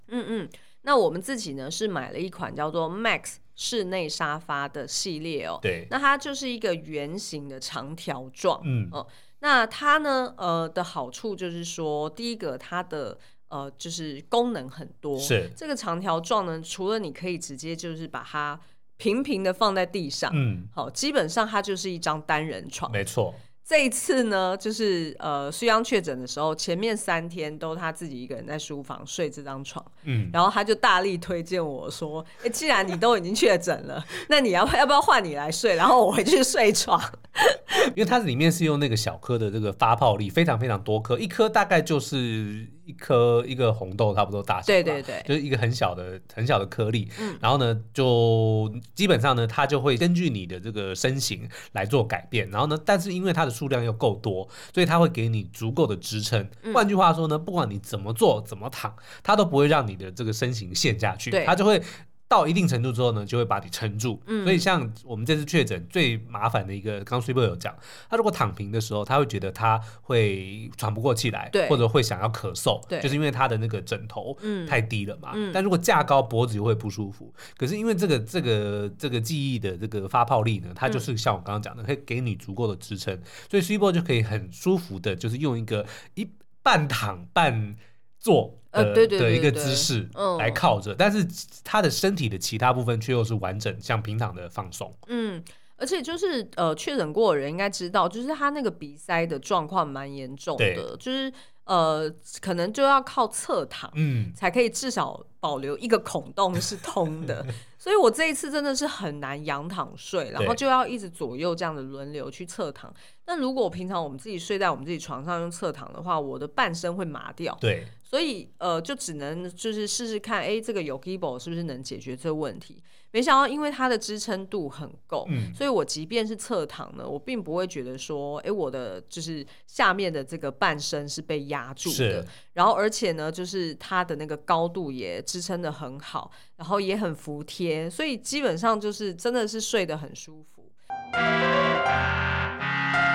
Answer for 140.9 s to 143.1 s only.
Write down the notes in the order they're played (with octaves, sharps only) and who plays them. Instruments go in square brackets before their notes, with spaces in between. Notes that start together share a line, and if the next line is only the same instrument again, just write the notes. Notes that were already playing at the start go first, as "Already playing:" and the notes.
Already playing: [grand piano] G5
[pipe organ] E3 A#3 E4 G4 [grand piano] F5
[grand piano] E5
C5
C#5
E5
F5
[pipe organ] E2 C3 F3 G#3 [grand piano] G5
[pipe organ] C#3 F3 G#3 C#4
[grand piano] F5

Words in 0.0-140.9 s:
嗯嗯，那我们自己呢是买了一款叫做 Max 室内沙发的系列哦。对，那它就是一个圆形的长条状。嗯。哦、呃，那它呢呃的好处就是说，第一个它的呃就是功能很多。是这个长条状呢，除了你可以直接就是把它平平的放在地上，嗯，好，基本上它就是一张单人床。没错。这一次呢，就是呃，苏央确诊的时候，前面三天都他自己一个人在书房睡这张床，嗯，然后他就大力推荐我说，哎，既然你都已经确诊了， 那你要要不要换你来睡，然后我回去睡床。因为它里面是用那个小颗的这个发泡粒，非常非常多颗，一颗大概就是一颗一个红豆差不多大小，对对对，就是一个很小的很小的颗粒。嗯，然后呢，就基本上呢，它就会根据你的这个身形来做改变。然后呢，但是因为它的数量又够多，所以它会给你足够的支撑。换句话说呢，不管你怎么做怎么躺，它都不会让你的这个身形陷下去，它就会。到一定程度之后呢，就会把你撑住。嗯，所以像我们这次确诊最麻烦的一个，刚刚 Super 有讲，他如果躺平的时候，他会觉得他会喘不过气来，对，或者会想要咳嗽，对，就是因为他的那个枕头太低了嘛。嗯，但如果架高，脖子就会不舒服。可是因为这个这个这个记忆的这个发泡力呢，它就是像我刚刚讲的，会给你足够的支撑，所以 Super 就可以很舒服的，就是用一个一 半躺半坐。呃，对对的一个姿势来靠着，但是他的身体的其他部分却又是完整，像平躺的放松。嗯，而且就是呃，确诊过的人应该知道，就是他那个鼻塞的状况蛮严重的，就是呃，可能就要靠侧躺，嗯，才可以至少保留一个孔洞是通的。所以我这一次真的是很难仰躺睡，然后就要一直左右这样的轮流去侧躺。那如果平常我们自己睡在我们自己床上用侧躺的话，我的半身会麻掉。对。所以，呃，就只能就是试试看，哎，这个 Yogibo 是不是能解决这个问题？没想到，因为它的支撑度很够，嗯，所以我即便是侧躺呢，我并不会觉得说，哎，我的就是下面的这个半身是被压住的。然后，而且呢，就是它的那个高度也支撑的很好，然后也很服帖，所以基本上就是真的是睡得很舒服。